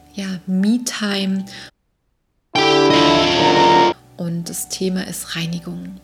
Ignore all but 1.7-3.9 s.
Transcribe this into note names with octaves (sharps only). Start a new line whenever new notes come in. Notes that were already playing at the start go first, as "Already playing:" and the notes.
D3 E4 G4 G5
F4 D#5
F#1 D3 A#5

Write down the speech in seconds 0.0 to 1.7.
ja, Me-Time